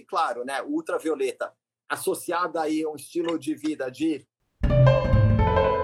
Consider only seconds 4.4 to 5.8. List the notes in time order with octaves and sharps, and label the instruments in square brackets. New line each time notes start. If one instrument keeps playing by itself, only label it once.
[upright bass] D3
[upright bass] C3 [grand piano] D5
[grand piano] C5
[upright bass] B2
A2
E2
[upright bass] F2 [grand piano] A4
[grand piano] B4
C5
B4